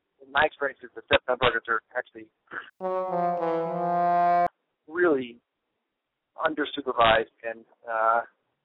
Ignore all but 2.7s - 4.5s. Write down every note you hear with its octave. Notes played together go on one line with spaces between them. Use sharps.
F#3
F3
E3
F3